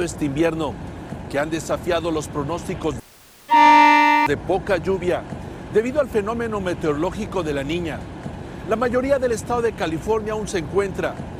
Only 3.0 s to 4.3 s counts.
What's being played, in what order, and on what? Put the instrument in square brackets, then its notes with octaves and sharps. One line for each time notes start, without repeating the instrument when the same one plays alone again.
[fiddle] D4 [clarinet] A#5